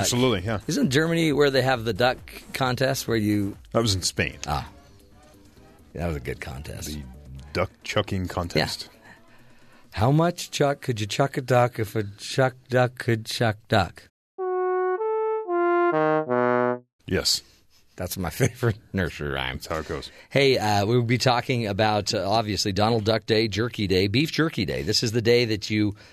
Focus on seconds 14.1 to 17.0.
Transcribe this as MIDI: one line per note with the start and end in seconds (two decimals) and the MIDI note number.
14.40 14.97 66
14.99 15.42 69
15.48 15.90 65
15.92 16.19 51
16.29 16.72 47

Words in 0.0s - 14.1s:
absolutely. Yeah, Isn't Germany where they have the duck contest where you. that was in Spain. Ah. That was a good contest. The duck chucking contest. How much chuck could you chuck a duck if a chuck duck could chuck duck?